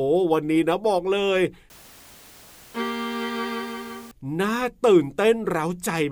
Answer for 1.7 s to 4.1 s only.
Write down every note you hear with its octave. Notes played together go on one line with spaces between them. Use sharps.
A#3 G4